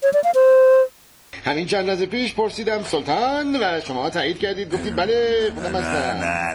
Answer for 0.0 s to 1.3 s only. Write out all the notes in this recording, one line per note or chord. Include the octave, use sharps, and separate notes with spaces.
C#5
D5
F5
C5